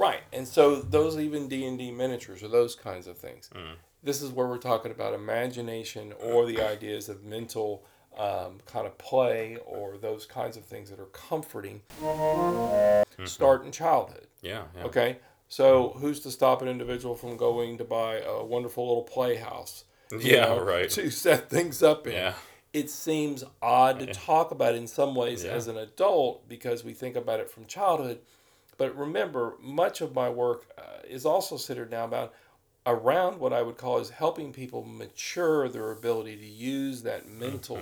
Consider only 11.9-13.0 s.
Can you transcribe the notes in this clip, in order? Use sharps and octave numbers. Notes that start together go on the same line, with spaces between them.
D#3 D#4
D#3 D#4
F3 F4
A#2 A#3
G#2 G#3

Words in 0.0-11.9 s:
right, and so those even D and D miniatures or those kinds of things. Mm. This is where we're talking about imagination or the ideas of mental um, kind of play or those kinds of things that are comforting.